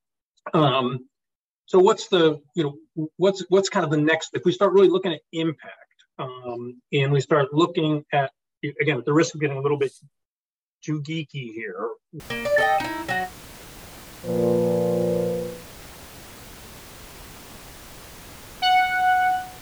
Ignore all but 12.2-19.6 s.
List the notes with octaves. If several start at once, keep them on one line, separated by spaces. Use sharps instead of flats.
A#3
D5
A4 D#5 G5
D#4 E4
F#3 F#4
A#2 F3 B4
F#5